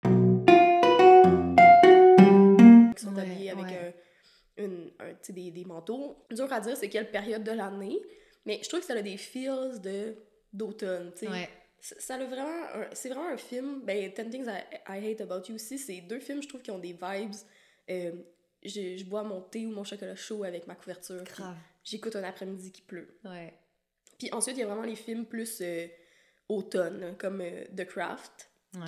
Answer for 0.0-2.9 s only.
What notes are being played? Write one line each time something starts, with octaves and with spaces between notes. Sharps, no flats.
B1
F4
B4
F#4
F2
F5
F#4
G3
A#3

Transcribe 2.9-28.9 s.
qui sont Ouais, habillés avec ouais. un, une- des, des manteaux. Dur à dire c'est quelle période de l'année, mais je trouve que ça a des feels de d'automne, tu sais. Ouais. Ça a vraiment... C'est vraiment un film... Ben, Ten Things I, I Hate About You aussi, c'est deux films, je trouve, qui ont des vibes... euh, je, je bois mon thé ou mon chocolat chaud avec ma couverture. J'écoute un après-midi qui pleut. Ouais. Puis ensuite, il y a vraiment les films plus euh, automne, comme euh, The Craft, Ouais.